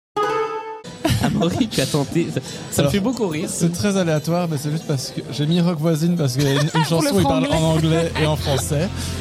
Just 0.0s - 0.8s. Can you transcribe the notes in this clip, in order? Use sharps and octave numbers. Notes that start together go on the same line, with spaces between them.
G#4
B4
A4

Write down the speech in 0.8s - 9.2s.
Amaury, tu as tenté, ça, ça me Alors, fait beaucoup rire. C'est très aléatoire, mais c'est juste parce que j'ai mis Rock Voisine parce qu'il y a une, une chanson où il parle en anglais et en français.